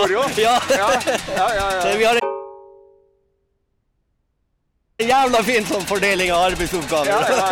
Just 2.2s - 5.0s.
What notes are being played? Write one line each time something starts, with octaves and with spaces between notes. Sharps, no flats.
G4 A4 C#5 G#5 A#5